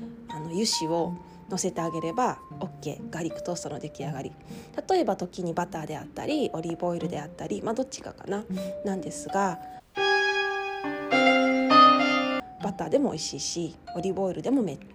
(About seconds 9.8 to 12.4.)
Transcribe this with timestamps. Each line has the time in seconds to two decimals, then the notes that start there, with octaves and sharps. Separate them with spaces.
9.97 G4 G#5
10.84 D4
11.12 C4 F5
11.70 D4 D#5
11.99 F5